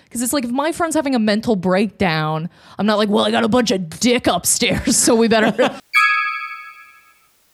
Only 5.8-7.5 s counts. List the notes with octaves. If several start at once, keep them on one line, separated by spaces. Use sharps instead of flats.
D#6 E6 G#6 C#7 D7